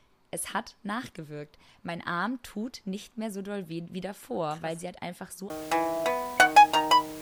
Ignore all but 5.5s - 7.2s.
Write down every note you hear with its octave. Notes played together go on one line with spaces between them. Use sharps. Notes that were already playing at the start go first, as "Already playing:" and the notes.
Already playing: D#3
E3
B3
D#3 F#5
G#5
D#3 A#5
B5